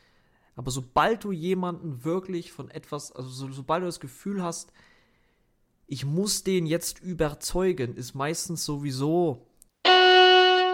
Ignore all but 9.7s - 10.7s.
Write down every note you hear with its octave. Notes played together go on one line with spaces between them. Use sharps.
F#4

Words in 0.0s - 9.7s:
Aber sobald du jemanden wirklich von etwas, also so, sobald du das Gefühl hast, ich muss den jetzt überzeugen, ist meistens sowieso